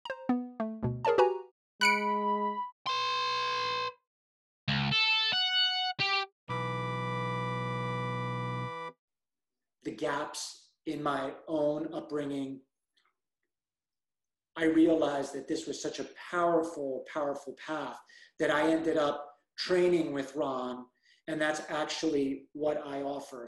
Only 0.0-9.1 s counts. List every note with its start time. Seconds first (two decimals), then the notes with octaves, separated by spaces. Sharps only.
0.05 C5 A#5
0.29 B3
0.60 A3
0.83 D2 B2
1.05 G#4 A#4 C#5 D5 A5
1.18 F#4 G4 B4 G#5 A#5
1.81 G#3 B5 F#6 C#7 D7
2.87 B4 C6
4.68 C#2
4.92 A4
5.33 F#5
6.00 G4
6.49 B1 E3 B5 D6